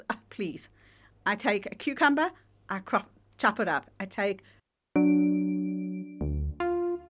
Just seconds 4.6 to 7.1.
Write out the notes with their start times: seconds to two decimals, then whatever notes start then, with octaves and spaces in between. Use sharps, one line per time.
4.96 F#3 D4
6.21 D2
6.60 F4